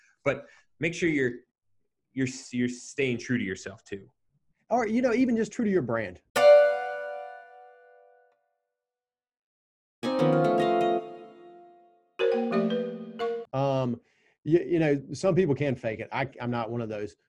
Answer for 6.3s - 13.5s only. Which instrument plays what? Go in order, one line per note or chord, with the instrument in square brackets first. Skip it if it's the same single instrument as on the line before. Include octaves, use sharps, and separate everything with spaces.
[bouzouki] B4 D5 F5 F#5
[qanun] C4 D#4 D5 G#5
D#3 F3 B3 C#4
F4
A3
C#5 D#5 F5
D#5
[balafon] F#4 A#4 C5 C#5
A#3 G5
F3 A3 G4 D5 E5
B4
A#4 F5 C#6